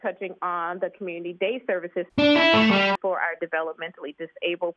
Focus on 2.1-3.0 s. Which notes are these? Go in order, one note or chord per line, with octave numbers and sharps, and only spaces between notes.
D4
E4
A3
G3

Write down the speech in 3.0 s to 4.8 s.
for our developmentally disabled